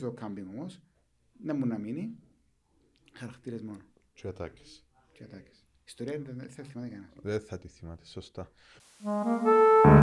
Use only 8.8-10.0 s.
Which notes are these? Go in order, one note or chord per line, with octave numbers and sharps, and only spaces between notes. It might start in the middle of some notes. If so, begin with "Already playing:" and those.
G#3
A#3
A4
D2 G#3